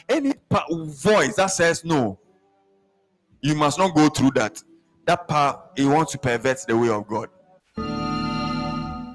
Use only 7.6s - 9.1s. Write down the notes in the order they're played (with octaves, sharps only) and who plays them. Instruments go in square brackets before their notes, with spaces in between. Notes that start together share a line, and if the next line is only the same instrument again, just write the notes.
[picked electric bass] D#1 E2 A3 [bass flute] B3 [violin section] D4 F6 [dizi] D#6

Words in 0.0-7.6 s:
Any pa- voice that says no, you must not go through that. That path, he wants to pervert the way of God.